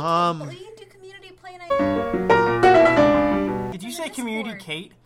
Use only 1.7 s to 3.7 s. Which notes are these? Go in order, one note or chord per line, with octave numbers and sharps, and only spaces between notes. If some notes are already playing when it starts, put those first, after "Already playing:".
Already playing: C#5 C#6
G2
A#3
F#3
A#2 A#4 A#5
A#2
A#3 F#4 F#5
E4 E5
B2
E4 E5
C#2 D4 D5
C#2
G3
B2